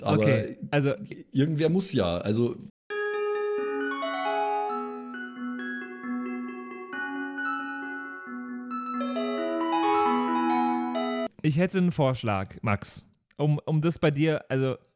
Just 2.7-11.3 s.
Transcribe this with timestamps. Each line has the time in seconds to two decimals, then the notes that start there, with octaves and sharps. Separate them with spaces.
2.90 G#4 G#6
3.14 G#4
3.35 G#4
3.58 C#4
3.80 C#4 F#6
3.91 C#6
4.02 C#4 E5
4.14 F#5
4.25 G#4 G#5
4.47 G#4
4.69 B3 E6
4.91 B3
5.14 F#4 F#6
5.36 B3
5.59 F#4 G#6
5.82 F#4
6.04 B3
6.26 F#4
6.49 F#4
6.71 F#4
6.93 C#4 F#6
7.16 C#4
7.37 C#4 F#6
7.45 E6
7.53 F#6
7.60 C#4
7.82 F#4
8.05 F#4
8.27 B3
8.48 B3
8.71 B3 E6
8.86 E6
8.94 B3
9.01 C#5
9.15 G#4 E5
9.38 E4
9.60 E4 B5
9.72 G#5
9.83 G#4 C#6
9.94 E6
10.05 B3 B5
10.21 B5
10.28 E4
10.35 G#5
10.49 B3 F#5
10.73 B3
10.95 G#4 E5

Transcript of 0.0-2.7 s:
Aber okay, also irgendwer muss ja, also.